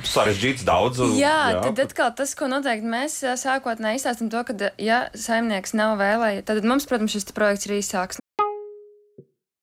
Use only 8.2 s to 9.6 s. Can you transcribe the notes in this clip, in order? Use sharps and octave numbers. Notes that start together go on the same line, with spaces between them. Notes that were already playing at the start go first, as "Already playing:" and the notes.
G#4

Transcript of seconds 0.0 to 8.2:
Mm, sarežģīts daudz. Jā, jā, tad atkal tas, ko noteikti mēs sākotnēji izstāstām, to, ka, ja saimnieks nav vēlējies, tad mums, protams, šis projekts ir īsāks.